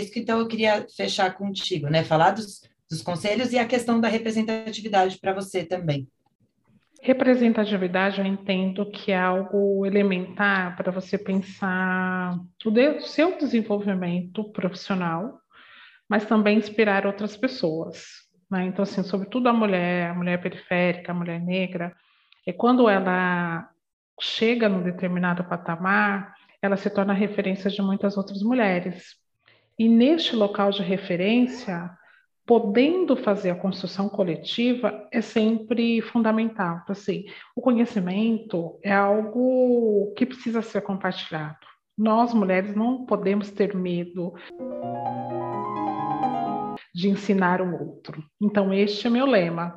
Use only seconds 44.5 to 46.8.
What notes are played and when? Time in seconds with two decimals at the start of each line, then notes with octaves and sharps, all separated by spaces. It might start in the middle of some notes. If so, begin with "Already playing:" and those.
Already playing: F4
44.59 B3 C5
44.71 D5
44.82 B2 F5
44.94 G#5
45.06 B2 G5
45.17 G#5
45.29 F4 D#5
45.41 B5
45.52 G#3 B5
45.64 C6
45.76 D#4 G#5
45.87 G5
45.98 D3 G#5
46.10 G5
46.22 B3 G5
46.34 F5
46.46 G#3 G#4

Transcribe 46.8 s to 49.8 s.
de ensinar o outro. Então, este é meu lema.